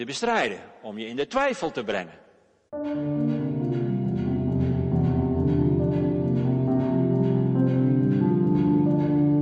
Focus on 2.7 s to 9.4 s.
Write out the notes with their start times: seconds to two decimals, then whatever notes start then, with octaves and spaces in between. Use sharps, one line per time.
2.73 D4
2.94 D3
3.16 A#3
3.39 C3
3.60 F4
3.82 G3
4.04 E2
4.26 C3
4.48 F2
4.70 C3
4.92 E2
5.13 C3
5.35 D3
5.57 F3
5.80 D4
6.01 C3
6.23 A#3
6.45 C3
6.67 C3
6.90 F3
7.11 G3
7.33 C3
7.55 C4
7.76 D3
7.98 G2
8.21 F3
8.43 D2
8.64 D3
8.86 D4
9.08 D3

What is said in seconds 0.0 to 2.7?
bestrijden, om je in de twijfel te brengen.